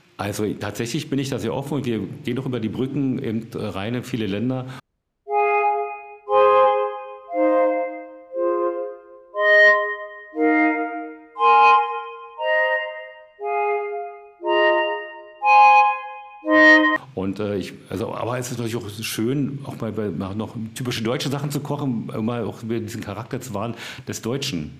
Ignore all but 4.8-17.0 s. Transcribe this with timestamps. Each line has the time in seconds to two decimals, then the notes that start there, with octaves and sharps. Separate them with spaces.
5.25 G#4 F5 G#5
6.27 G#4 C5 G#5 C6
7.30 D#4 C5 F5
8.30 F4 G#4 C5
9.33 G#4 D#5 C6
10.33 D#4 A#4 F5
11.36 A#4 G#5 C6
12.37 C5 D#5 A#5
13.39 G#4 F5 G#5
14.40 F4 G#4 D#5 A#5
15.42 C5 G#5 C6
16.43 D#4 C5 D#5 C6